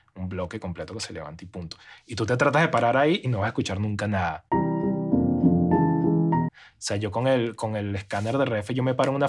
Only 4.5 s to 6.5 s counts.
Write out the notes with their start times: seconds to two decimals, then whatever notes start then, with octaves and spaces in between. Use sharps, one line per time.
4.52 C3 E3 G3 A#5
4.82 C3 E3 G3
5.11 F2 C3 F3 A#3 D4
5.41 F2 C3 F3 A#3 D4
5.71 C#3 E3 G#3 A5
6.01 C#3 E3 G#3
6.32 B2 A#5